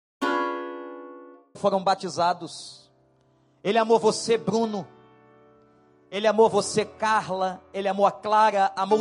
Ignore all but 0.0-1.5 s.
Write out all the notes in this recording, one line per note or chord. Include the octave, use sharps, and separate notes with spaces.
C#4 D4 F4 G#4 B4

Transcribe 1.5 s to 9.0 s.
foram batizados. Ele amou você, Bruno. Ele amou você, Carla. Ele amou a Clara. Amou